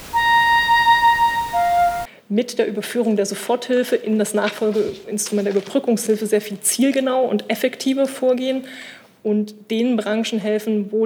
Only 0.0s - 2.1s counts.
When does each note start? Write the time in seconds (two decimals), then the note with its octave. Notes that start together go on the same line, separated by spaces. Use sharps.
0.14 A#5
1.53 F5